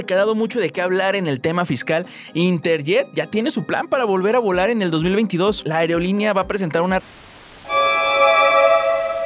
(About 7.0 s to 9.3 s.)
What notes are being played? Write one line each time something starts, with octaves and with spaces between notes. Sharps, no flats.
C#5 E5 G#5 D6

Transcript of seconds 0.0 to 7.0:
que ha dado mucho de qué hablar en el tema fiscal, Interjet ya tiene su plan para volver a volar en el 2022. La aerolínea va a presentar una